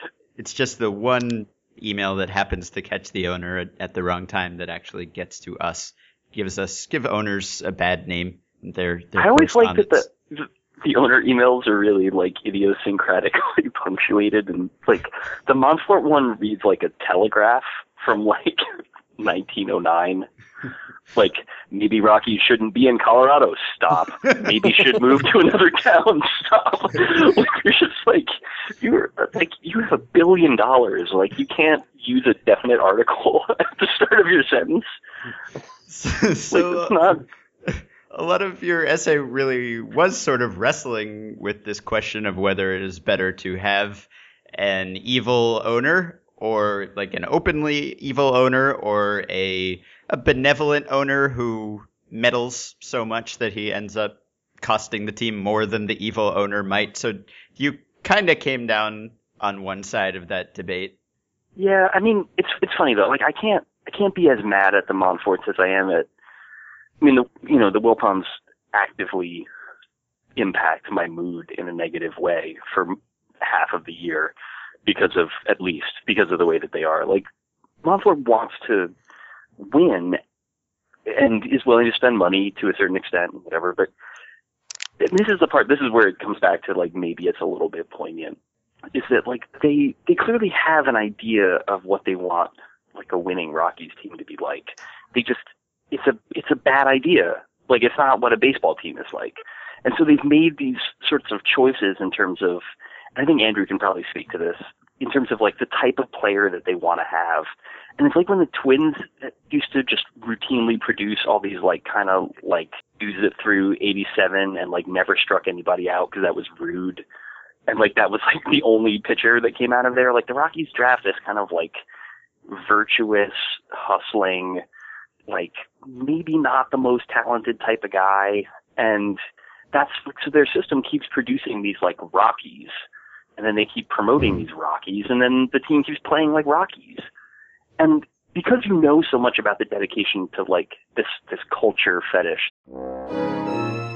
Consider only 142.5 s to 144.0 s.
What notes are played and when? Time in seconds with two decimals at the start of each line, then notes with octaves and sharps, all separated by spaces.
142.68 C2
143.08 F2 G#2 C#3 C#4 D#4 B4
143.48 A#2 F4 E6